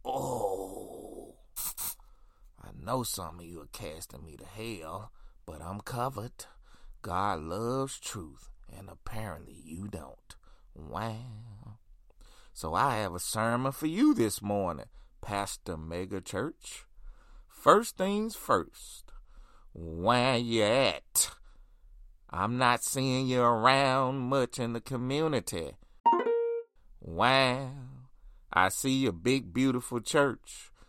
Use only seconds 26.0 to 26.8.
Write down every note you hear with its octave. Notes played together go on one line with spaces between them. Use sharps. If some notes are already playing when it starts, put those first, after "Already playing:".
A#5
F4
B4
A#4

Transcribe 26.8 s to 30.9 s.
Wow. I see a big, beautiful church,